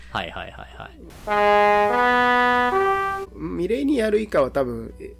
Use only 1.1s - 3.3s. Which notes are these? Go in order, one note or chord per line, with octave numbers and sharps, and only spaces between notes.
G#3
B3
G4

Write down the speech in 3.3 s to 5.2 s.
ミレニアル以下は多分、